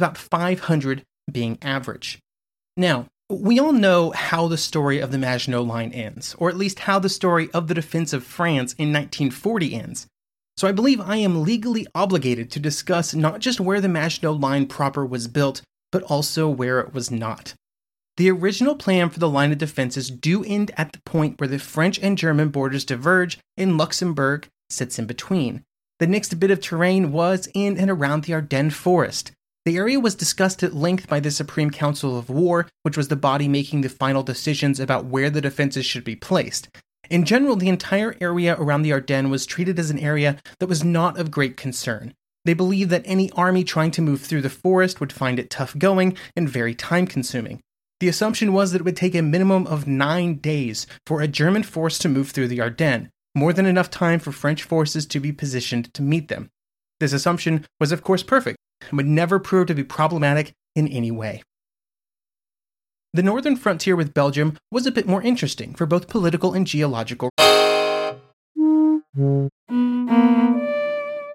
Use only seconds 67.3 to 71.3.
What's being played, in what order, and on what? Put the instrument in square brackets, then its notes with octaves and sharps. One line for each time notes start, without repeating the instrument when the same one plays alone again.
[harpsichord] D#3 C4 F#4 G#4 C5
[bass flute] D#4
C#3
[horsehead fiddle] B3
A#3 B3
D5